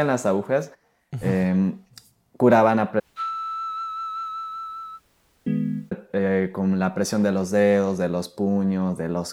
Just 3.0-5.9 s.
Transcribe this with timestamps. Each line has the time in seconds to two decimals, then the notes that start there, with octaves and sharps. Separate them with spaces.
3.17 E6
5.46 D#3 G#3 B3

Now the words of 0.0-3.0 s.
las agujas, curaban